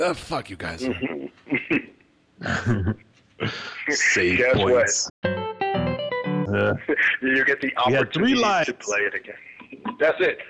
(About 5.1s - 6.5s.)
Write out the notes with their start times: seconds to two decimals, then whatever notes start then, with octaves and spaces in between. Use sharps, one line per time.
5.24 G2 F#3 C5
5.37 A4
5.61 G4
5.74 E2 B2 F#3 D5
5.87 C5
5.99 D5
6.12 B4
6.24 D3 F#3 B4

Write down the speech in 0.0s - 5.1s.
Uh, fuck you guys. Save Guess points.